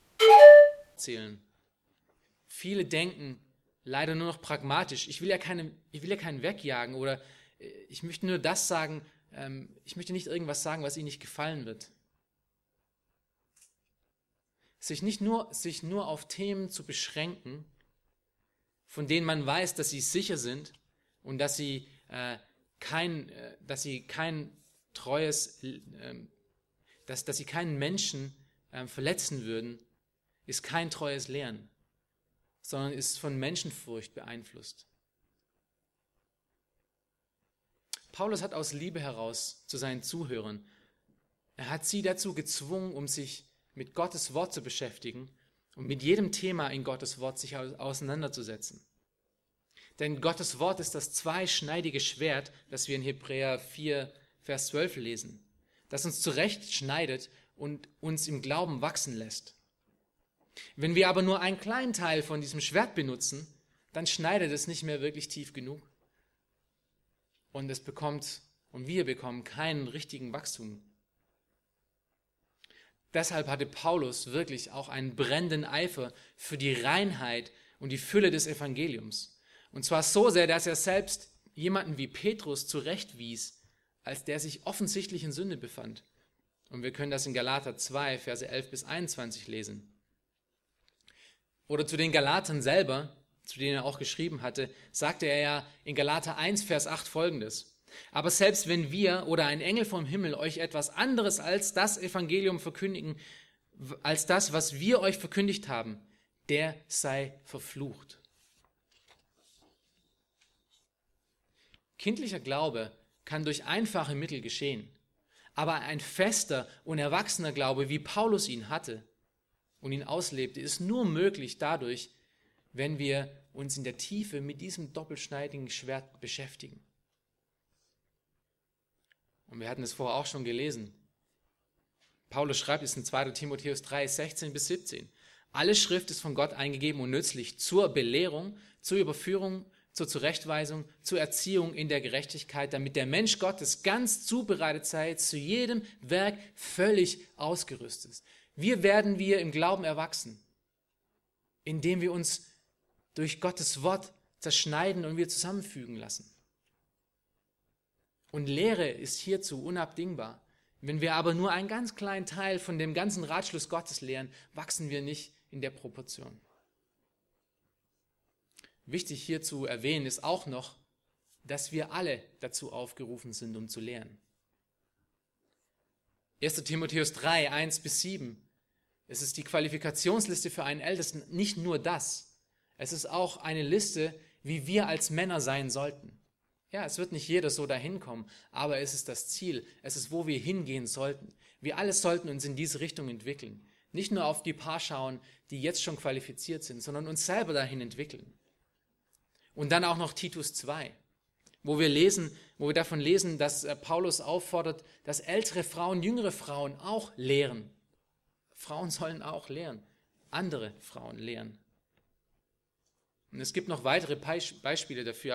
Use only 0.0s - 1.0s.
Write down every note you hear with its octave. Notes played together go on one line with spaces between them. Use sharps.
A4
G#5
D5